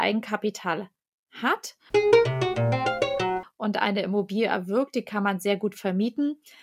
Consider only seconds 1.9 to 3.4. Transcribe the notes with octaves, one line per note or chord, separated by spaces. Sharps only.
G#4
A#4
C3
F#4
A#2
C4
F5
C#5
F#3